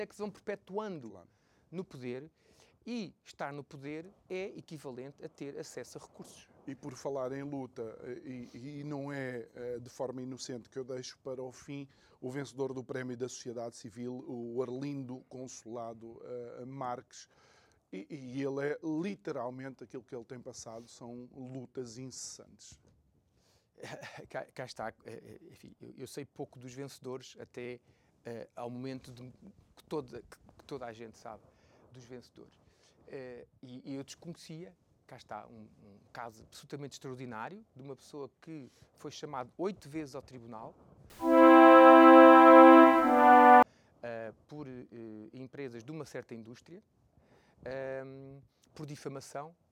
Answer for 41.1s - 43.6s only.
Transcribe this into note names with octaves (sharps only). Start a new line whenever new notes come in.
C4 E4
B3 D4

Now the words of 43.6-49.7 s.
uh, por uh, empresas de uma certa indústria um, por difamação,